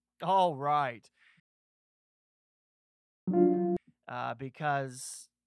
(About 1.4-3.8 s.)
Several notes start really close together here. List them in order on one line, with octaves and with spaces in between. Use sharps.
F#3 D4 F4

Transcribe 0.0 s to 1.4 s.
All right